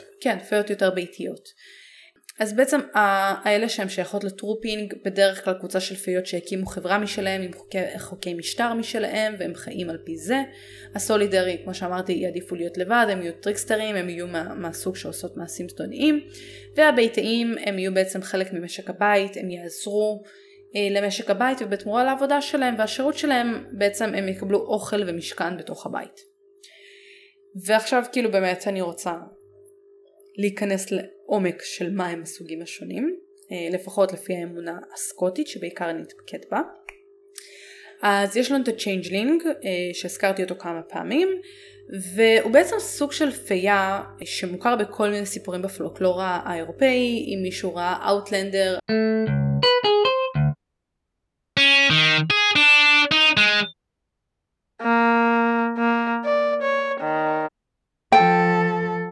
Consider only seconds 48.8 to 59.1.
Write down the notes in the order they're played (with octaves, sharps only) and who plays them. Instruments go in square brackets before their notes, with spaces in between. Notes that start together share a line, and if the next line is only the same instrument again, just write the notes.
[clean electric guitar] A3
C#2
B4
G#4
C5
D2
[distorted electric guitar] C#4
D#3
G#4
D4
D#4
G#3
[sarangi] A#3
A#3
D5
C#5
D#3
[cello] F3 A4 [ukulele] G5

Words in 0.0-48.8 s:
כן פיות יותר ביתיות אז בעצם האלה שהן שייכות ל trooping בדרך כלל קבוצה של פיות שהקימו חברה משלהם עם חוקי, חוקי משטר משלהם והם חיים על פי זה. ה solitary כמו שאמרתי יעדיפו להיות לבד הם יהיו טריקסטרים הם יהיו מה, מהסוג שעושות מעשים זדוניים והביתיים הם יהיו בעצם חלק ממשק הבית הם יעזרו אה, למשק הבית ובתמורה לעבודה שלהם והשירות שלהם בעצם הם יקבלו אוכל ומשכן בתוך הבית. ועכשיו כאילו באמת אני רוצה להיכנס לעומק של מה הם הסוגים השונים, אה, לפחות לפי האמונה הסקוטית שבעיקר נתמקד בה. אז יש לנו את ה changeling שהזכרתי אותו כמה פעמים והוא בעצם סוג של פייה שמוכר בכל מיני סיפורים בפולקלור האירופאי אם מישהו ראה Outlander